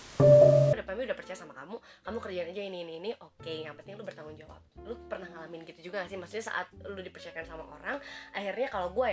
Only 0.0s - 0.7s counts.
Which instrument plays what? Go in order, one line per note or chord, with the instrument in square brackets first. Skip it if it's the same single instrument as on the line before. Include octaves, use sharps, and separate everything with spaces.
[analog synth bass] C#3 [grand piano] D5
[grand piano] D#5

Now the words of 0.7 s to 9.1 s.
udah mami udah percaya sama kamu, kamu kerjain aja ini ini ini, oke. Yang penting lu bertanggung jawab. Lu pernah ngalamin gitu juga gak sih? Maksudnya saat lu dipercayakan sama orang, akhirnya kalau gue